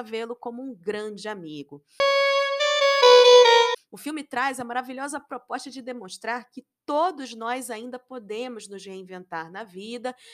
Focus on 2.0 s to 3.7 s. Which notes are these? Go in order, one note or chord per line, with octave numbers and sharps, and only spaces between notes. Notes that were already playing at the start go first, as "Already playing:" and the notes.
Already playing: C#5
D5
C#5
B4
B4
A#4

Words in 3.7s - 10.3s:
O filme traz a maravilhosa proposta de demonstrar que todos nós ainda podemos nos reinventar na vida